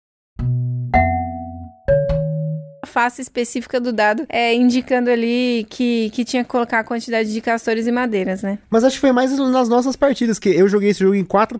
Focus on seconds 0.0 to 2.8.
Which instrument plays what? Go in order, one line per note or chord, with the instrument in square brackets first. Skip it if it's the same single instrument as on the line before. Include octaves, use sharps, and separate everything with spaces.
[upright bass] B2
[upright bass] F2 B3 [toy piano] E5 F#5
[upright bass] D3 [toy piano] C#5
[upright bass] D#3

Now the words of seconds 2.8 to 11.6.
face específica do dado, é, indicando ali que, que tinha que colocar a quantidade de castores e madeiras, né? Mas acho que foi mais nas nossas partidas, que eu joguei esse jogo em quatro